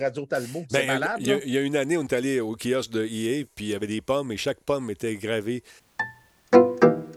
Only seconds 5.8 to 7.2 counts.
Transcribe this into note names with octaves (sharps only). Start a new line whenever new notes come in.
A5
B3 E4 F4
D#3 E3 A#3 G4